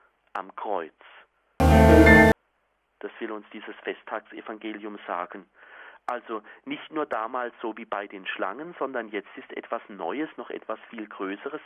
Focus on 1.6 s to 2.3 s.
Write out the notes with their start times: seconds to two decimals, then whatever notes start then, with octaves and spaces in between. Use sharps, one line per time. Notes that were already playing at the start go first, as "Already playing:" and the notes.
Already playing: D#2 C4
1.71 A3
1.89 D#3
2.06 A3 A6 C7